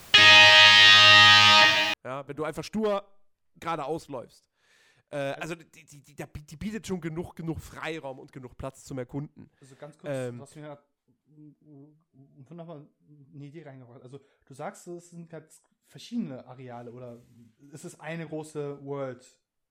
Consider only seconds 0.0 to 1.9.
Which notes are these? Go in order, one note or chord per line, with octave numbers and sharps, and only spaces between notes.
D#4 G#4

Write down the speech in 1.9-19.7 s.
Ja, wenn du einfach stur geradeaus läufst. Äh, also die, die, die, die, bietet schon genug, genug Freiraum und genug Platz zum Erkunden. Also ganz kurz, ähm, du hast mir wunderbar eine Idee reingebracht. Also du sagst, es sind ganz verschiedene Areale oder ist es eine große World?